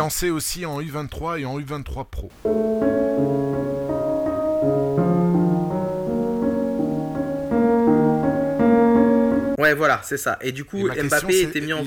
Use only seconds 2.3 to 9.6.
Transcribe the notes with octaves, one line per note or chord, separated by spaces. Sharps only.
A3
C#4
C#3
C#4
D#4
D#4
C#3
F3
D#3
F#3
A#3
C#4
D#3
C#4
A#3
D#3
C#4
A#3
C#4
C#4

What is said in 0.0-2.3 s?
lancé aussi en U23 et en U23 Pro.